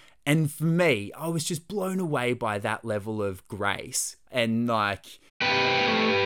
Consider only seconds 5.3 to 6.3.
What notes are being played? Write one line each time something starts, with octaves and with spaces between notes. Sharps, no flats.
C3 G4 B4
C4
A3